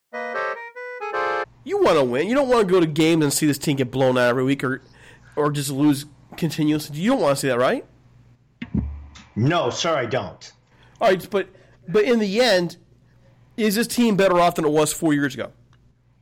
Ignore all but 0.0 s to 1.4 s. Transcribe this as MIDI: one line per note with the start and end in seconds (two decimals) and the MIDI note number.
0.13 0.33 58
0.13 0.33 71
0.13 0.33 75
0.34 0.52 67
0.34 0.52 69
0.34 0.52 72
0.34 0.52 73
0.34 0.52 75
0.55 0.68 70
0.76 0.98 71
1.01 1.10 68
1.01 1.10 69
1.01 1.10 80
1.13 1.42 65
1.13 1.42 68
1.13 1.42 69
1.13 1.42 72
1.13 1.42 74